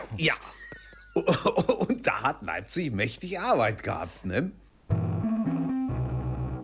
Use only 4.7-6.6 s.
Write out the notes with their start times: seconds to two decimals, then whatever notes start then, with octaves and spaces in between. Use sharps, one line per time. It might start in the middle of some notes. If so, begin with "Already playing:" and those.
4.90 G2 A#2 E3
5.23 A3 A#3
5.46 E3 C4 C#4
5.69 C4
5.89 C2 F#2 B2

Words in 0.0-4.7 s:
Ja. Und da hat Leipzig mächtig Arbeit gehabt, ne?